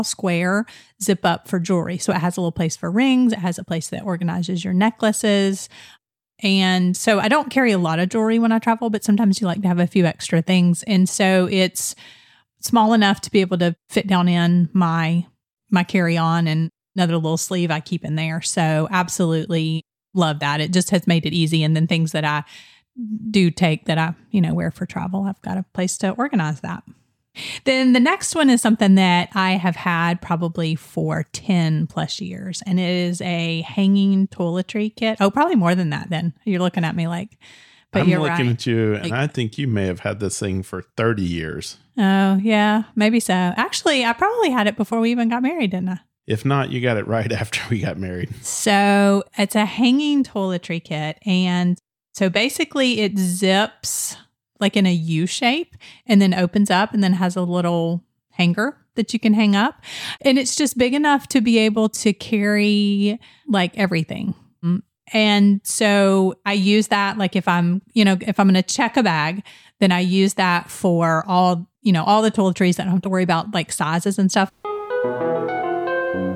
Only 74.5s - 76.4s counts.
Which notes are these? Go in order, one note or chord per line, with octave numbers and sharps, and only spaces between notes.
G#4
B4
B2
E3
A4
F#5
F4
C5
F#2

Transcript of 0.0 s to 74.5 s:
square zip up for jewelry. So it has a little place for rings, it has a place that organizes your necklaces. And so I don't carry a lot of jewelry when I travel, but sometimes you like to have a few extra things. And so it's small enough to be able to fit down in my my carry-on and another little sleeve I keep in there. So absolutely love that. It just has made it easy. And then things that I do take that I, you know, wear for travel, I've got a place to organize that. Then the next one is something that I have had probably for 10 plus years, and it is a hanging toiletry kit. Oh, probably more than that then. You're looking at me like, but I'm you're looking right. at you, and Like- I think you may have had this thing for 30 years. Oh, yeah, maybe so. Actually, I probably had it before we even got married, didn't I? If not, you got it right after we got married. So it's a hanging toiletry kit. And so basically it zips like in a U shape and then opens up and then has a little hanger that you can hang up. And it's just big enough to be able to carry like everything. Mm. And so I use that like if I'm, you know, if I'm going to check a bag, then I use that for all, you know, all the toiletries that I don't have to worry about like sizes and stuff.